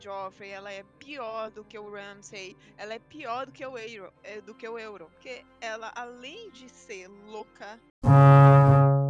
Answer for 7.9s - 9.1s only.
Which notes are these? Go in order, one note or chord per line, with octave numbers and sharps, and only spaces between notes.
C#3